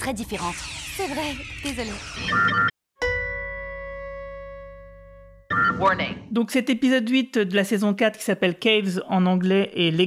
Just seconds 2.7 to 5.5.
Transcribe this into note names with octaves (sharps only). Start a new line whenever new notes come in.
G1 E2 B4 C#5 B6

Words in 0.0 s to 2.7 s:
très différentes. C'est vrai, désolée.